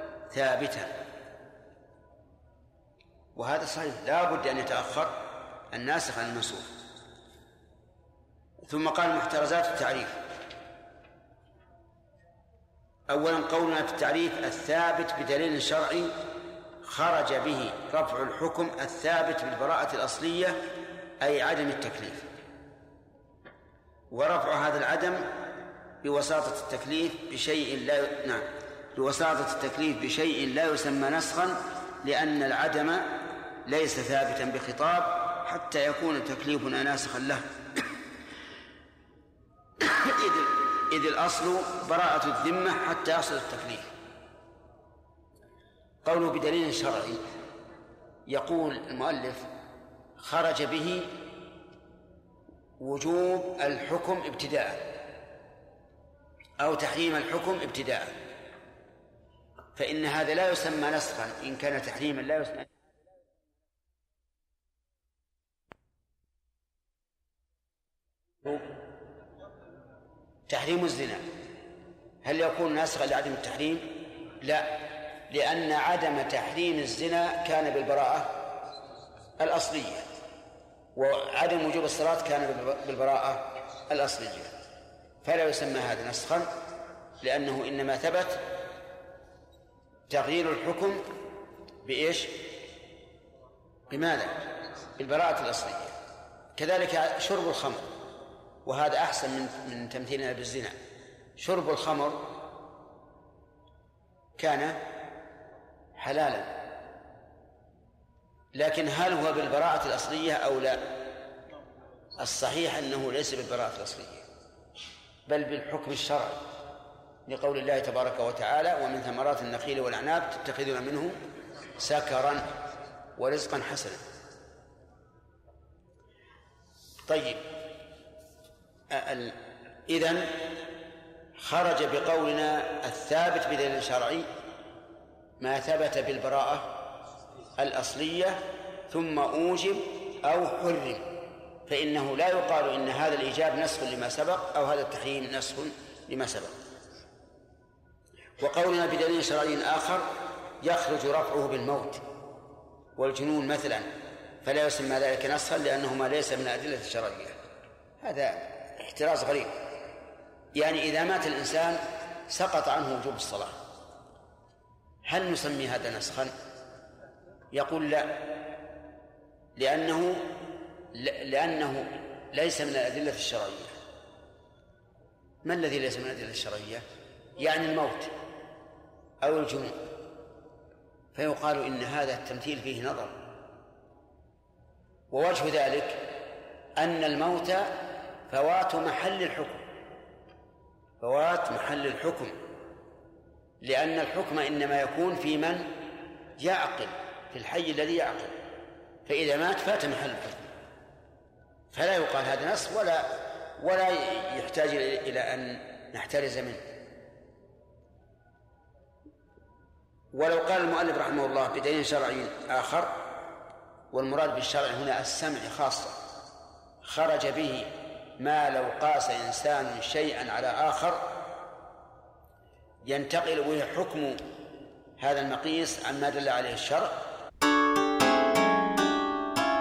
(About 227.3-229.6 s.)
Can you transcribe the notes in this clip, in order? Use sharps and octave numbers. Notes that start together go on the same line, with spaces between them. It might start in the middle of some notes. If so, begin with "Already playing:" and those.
D4 F#4 A4 C#5 B5
G4
A3 C4 C#4 E4 F#4 G#4
F#3 G#3 C#4
D4 F#4 G4
C#4 E4 F4